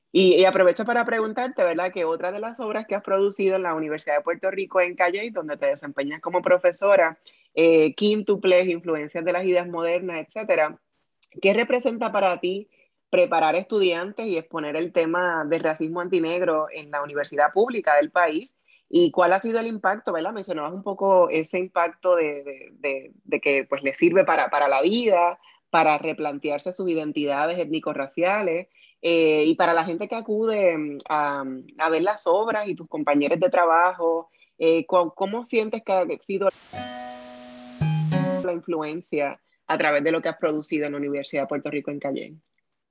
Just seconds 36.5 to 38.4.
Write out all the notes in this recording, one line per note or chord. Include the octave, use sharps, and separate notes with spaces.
B3 D#5 F#5
D#3 G4 G#5
F#3 C4 C#4